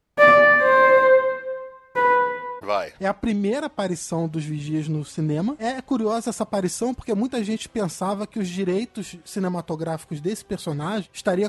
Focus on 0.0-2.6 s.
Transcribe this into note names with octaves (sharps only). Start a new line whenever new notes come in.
D5
C5
B4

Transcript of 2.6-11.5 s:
Vai. é a primeira aparição dos vigias no cinema. É curiosa essa aparição porque muita gente pensava que os direitos cinematográficos desse personagem estaria